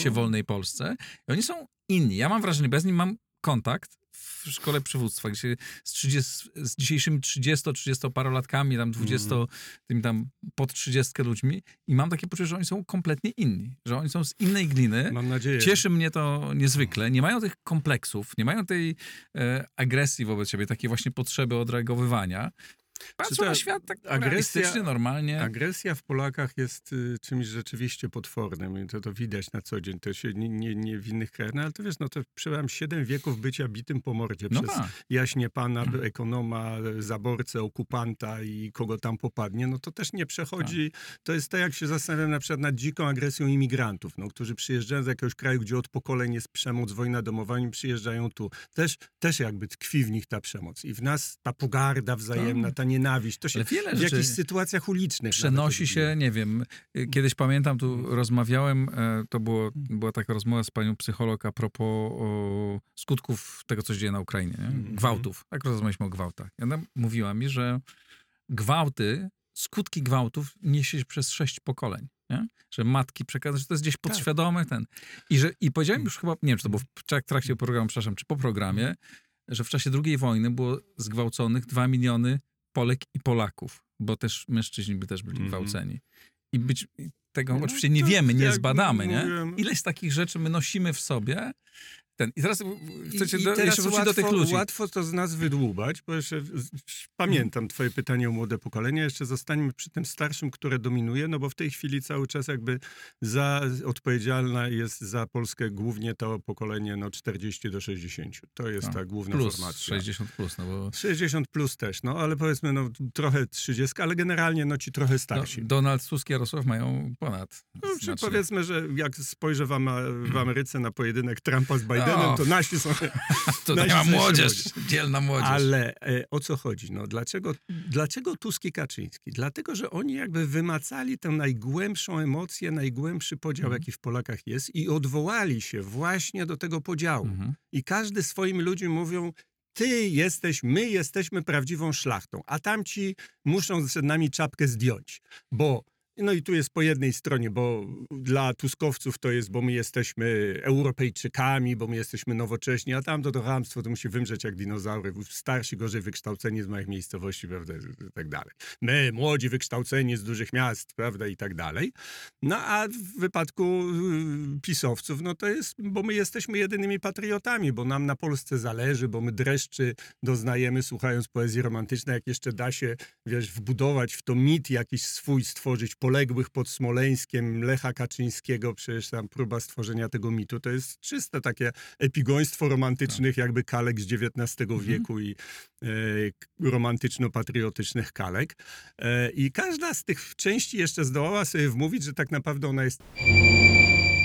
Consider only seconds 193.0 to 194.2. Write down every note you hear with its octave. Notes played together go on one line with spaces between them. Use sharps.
F#1 D2 F3 D7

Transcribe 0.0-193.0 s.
się w wolnej Polsce i oni są inni. Ja mam wrażenie, bez nim mam kontakt w szkole przywództwa, gdzie z, 30, z dzisiejszymi 30-30 parolatkami, tam 20, mm. tymi tam pod 30 ludźmi i mam takie poczucie, że oni są kompletnie inni, że oni są z innej gliny. Mam nadzieję. Cieszy mnie to niezwykle. Nie mają tych kompleksów, nie mają tej e, agresji wobec siebie, takiej właśnie potrzeby odreagowywania. Patrzą na świat tak agresja, normalnie. Agresja w Polakach jest y, czymś rzeczywiście potwornym i to, to widać na co dzień. To się nie, nie, nie w innych krajach. No, ale to wiesz, no to przebyłem siedem wieków bycia bitym po mordzie no przez tak. jaśnie pana, hmm. ekonoma, zaborcę, okupanta i kogo tam popadnie. No to też nie przechodzi. Tak. To jest tak, jak się zastanawiam na przykład nad dziką agresją imigrantów, no, którzy przyjeżdżają z jakiegoś kraju, gdzie od pokoleń jest przemoc, wojna domowa, i przyjeżdżają tu. Też, też jakby tkwi w nich ta przemoc. I w nas ta pogarda wzajemna, tak. ta nienawiść. To się w jakichś sytuacjach ulicznych przenosi się, nie wiem. Y, kiedyś pamiętam, tu hmm. rozmawiałem, e, to było, była taka rozmowa z panią psycholog a propos o, skutków tego, co się dzieje na Ukrainie, nie? Hmm. gwałtów. Tak rozmawialiśmy o gwałtach. I ona mówiła mi, że gwałty, skutki gwałtów niesie się przez sześć pokoleń. Nie? Że matki przekazują, że to jest gdzieś tak. podświadome tak. ten. I, że, I powiedziałem już chyba, nie wiem, czy to było w trakcie programu, przepraszam, czy po programie, że w czasie II wojny było zgwałconych 2 miliony Polek i Polaków, bo też mężczyźni by też byli mm -hmm. gwałceni. I być, tego no, oczywiście nie wiemy, nie zbadamy, nie? Ileś takich rzeczy my nosimy w sobie, ten. I teraz chcecie I, do, i teraz łatwo, do tych ludzi. Łatwo to z nas wydłubać, bo jeszcze pamiętam twoje pytanie o młode pokolenie. Jeszcze zostańmy przy tym starszym, które dominuje, no bo w tej chwili cały czas jakby za, odpowiedzialna jest za Polskę głównie to pokolenie no 40 do 60. To jest no, ta główna plus, formacja. 60 plus, no bo... 60 plus też, no ale powiedzmy no trochę 30, ale generalnie no ci trochę starsi. No, Donald Tusk i Jarosław mają ponad. No. Powiedzmy, że jak spojrzę w, w Ameryce na pojedynek Trumpa z Bidenem, Bidenem, to nasi są... to nasi ma młodzież, dzielna młodzież. Ale e, o co chodzi? No, dlaczego, dlaczego Tusk i Kaczyński? Dlatego, że oni jakby wymacali tę najgłębszą emocję, najgłębszy podział, mhm. jaki w Polakach jest i odwołali się właśnie do tego podziału. Mhm. I każdy swoim ludziom mówią, ty jesteś, my jesteśmy prawdziwą szlachtą, a tamci muszą przed nami czapkę zdjąć, bo no i tu jest po jednej stronie, bo dla Tuskowców to jest, bo my jesteśmy Europejczykami, bo my jesteśmy nowocześni, a tam to to hamstwo to musi wymrzeć jak dinozaury, starsi, gorzej wykształceni z małych miejscowości, prawda, i tak dalej. My, młodzi, wykształceni z dużych miast, prawda, i tak dalej. No a w wypadku y, pisowców, no to jest, bo my jesteśmy jedynymi patriotami, bo nam na Polsce zależy, bo my dreszczy doznajemy słuchając poezji romantycznej, jak jeszcze da się, wiesz, wbudować w to mit jakiś swój, stworzyć poległych pod Smoleńskiem Lecha Kaczyńskiego, przecież tam próba stworzenia tego mitu, to jest czyste takie epigoństwo romantycznych tak. jakby kalek z XIX mhm. wieku i e, romantyczno-patriotycznych kalek. E, I każda z tych części jeszcze zdołała sobie wmówić, że tak naprawdę ona jest